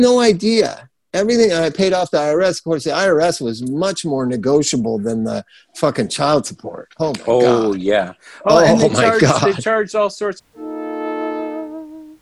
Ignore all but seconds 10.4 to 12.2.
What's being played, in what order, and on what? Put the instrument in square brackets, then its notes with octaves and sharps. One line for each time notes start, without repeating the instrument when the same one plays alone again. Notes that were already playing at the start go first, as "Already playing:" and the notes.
[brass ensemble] A#3 F4 A4 [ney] D#4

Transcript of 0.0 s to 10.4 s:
no idea everything and i paid off the irs of course the irs was much more negotiable than the fucking child support oh my Oh god yeah. Oh, and they my charged, They charged all sorts